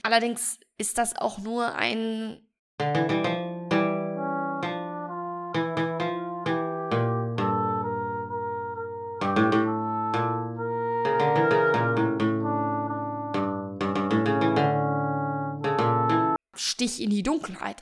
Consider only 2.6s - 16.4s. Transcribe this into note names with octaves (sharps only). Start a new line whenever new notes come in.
D3
E3
E3 G3
F3
E3 G3
C#4
F3 D4
F4
E3 E4
E3
F3 F4
E3 G4
A#2
G2 A4
A#4
A#4
A#4
G2 G4
A2
A2
A4
A#2
A#4
C#3
D3
E3
C#3
A#2
A2
A2
D4
D4
G2
G2 C#4
G2
A2
C#3 C#4
E3
D3
C#4
C#3 A4
A#2
E3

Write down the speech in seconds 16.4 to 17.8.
Stich in die Dunkelheit.